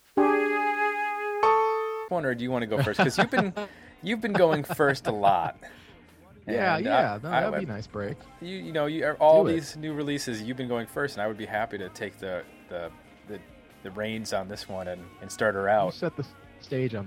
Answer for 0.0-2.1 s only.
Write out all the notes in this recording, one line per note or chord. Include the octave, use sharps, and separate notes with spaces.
D4 G4 G#4 G#5
A4 C#6 D#6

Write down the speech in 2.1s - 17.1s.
one, or do you want to go first? Because you've been you've been going first a lot. Yeah, and yeah, no, that would be a nice break. You, you know, you all these new releases, you've been going first, and I would be happy to take the the the the reins on this one and, and start her out. You set the stage on